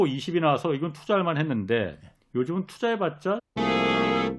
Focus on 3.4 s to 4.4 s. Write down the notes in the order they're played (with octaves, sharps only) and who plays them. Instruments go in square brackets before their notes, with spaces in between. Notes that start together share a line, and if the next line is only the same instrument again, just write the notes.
[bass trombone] C2 [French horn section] F3 A#3 [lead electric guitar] A3 [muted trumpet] G#4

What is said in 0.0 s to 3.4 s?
20이 나와서 이건 투자할 만 했는데 요즘은 투자해봤자